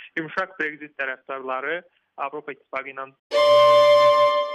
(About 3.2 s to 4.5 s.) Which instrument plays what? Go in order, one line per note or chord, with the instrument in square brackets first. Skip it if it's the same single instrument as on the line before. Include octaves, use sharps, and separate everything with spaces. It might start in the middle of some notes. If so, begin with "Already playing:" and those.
[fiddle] D5 C6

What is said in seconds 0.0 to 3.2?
Yumşaq Brexit tərəfdarları Avropa İttifaqı ilə